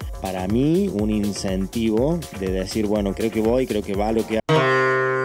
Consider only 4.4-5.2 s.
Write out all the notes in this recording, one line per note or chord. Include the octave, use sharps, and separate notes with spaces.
D#3
C3